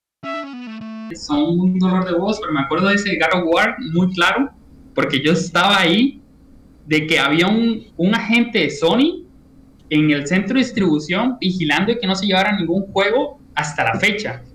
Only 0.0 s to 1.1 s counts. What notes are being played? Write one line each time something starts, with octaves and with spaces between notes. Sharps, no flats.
C#4 E5
D4
C#4
B3
A3
A3